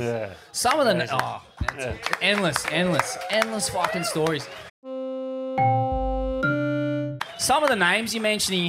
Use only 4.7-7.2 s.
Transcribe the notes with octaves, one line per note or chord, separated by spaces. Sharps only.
C4
A#2 G5
G1
C3 D4 F6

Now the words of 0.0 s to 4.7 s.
Yeah. Some of the Crazy. oh, it's endless, endless, endless fucking stories.